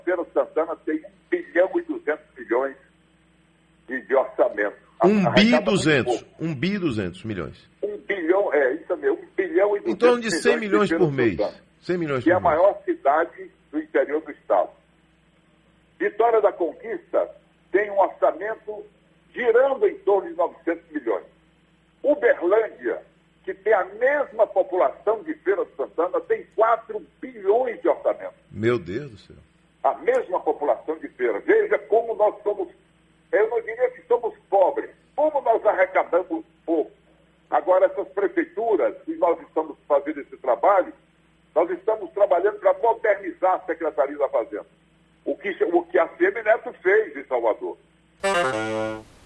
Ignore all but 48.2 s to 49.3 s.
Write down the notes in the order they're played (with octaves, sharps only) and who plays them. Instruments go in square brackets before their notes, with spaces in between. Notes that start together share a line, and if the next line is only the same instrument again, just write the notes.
[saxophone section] G3
F3
C3
A2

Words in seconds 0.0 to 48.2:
a Feira de Santana tem 1 bilhão e 200 milhões de, de orçamento. 1 bi e 200, 1 bi e 200 milhões. 1 bilhão, é isso mesmo, 1 bilhão e 200 milhões. Em torno de 100 milhões, milhões por mês. 100 milhões que por é a maior cidade do interior do estado. Vitória da Conquista tem um orçamento girando em torno de 900 milhões. Uberlândia, que tem a mesma população de Feira de Santana, tem 4 bilhões de orçamento. Meu Deus do céu. a mesma população de feira. Veja como nós somos, eu não diria que somos pobres, como nós arrecadamos pouco. Agora, essas prefeituras, e nós estamos fazendo esse trabalho, nós estamos trabalhando para modernizar a Secretaria da Fazenda. Que, o que a CM Neto fez em Salvador.